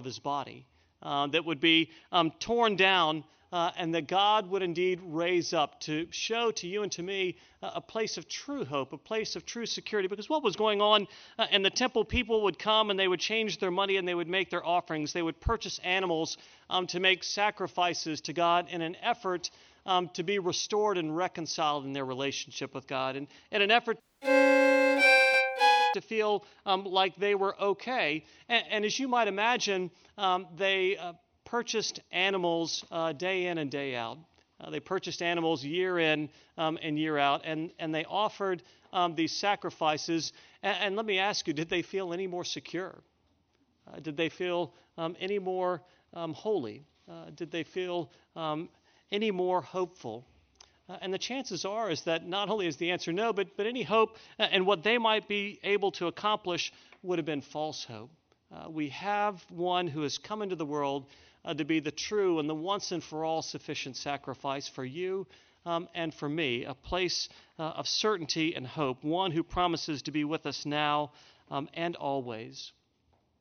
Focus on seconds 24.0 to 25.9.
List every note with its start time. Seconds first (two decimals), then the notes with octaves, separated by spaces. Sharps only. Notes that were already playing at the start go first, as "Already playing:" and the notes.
24.24 C#4 C5
24.99 C5 G5
25.58 B4 G#5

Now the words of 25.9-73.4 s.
to feel um, like they were okay. And, and as you might imagine, um, they uh, purchased animals uh, day in and day out. Uh, they purchased animals year in um, and year out, and, and they offered um, these sacrifices. And, and, let me ask you, did they feel any more secure? Uh, did they feel um, any more holy? Uh, did they feel any more hopeful? Uh, and the chances are is that not only is the answer no, but, but any hope uh, and what they might be able to accomplish would have been false hope. Uh, we have one who has come into the world uh, to be the true and the once and for all sufficient sacrifice for you um, and for me, a place uh, of certainty and hope, one who promises to be with us now um, and always.